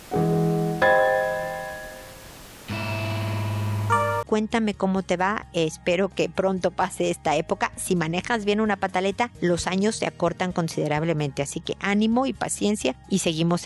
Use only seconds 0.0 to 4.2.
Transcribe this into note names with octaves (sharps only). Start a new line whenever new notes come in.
E3 G#3 F#5
C5 D#5 G5 B5 G#6 A6
G#2 E4
A#4 D5